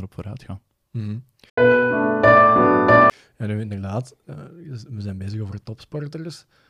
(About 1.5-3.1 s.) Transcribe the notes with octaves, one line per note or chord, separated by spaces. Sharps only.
B2 B4
A3 D4
A2 D5
F#3 B3 D4
A2 D5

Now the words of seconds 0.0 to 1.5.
erop vooruit gaan. Mm -hmm.